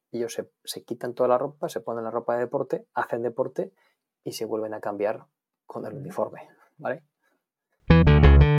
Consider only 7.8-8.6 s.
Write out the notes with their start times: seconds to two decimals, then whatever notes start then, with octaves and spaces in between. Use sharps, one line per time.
7.90 E2 E3
8.07 D2 D3
8.23 C#2 C#3
8.40 D3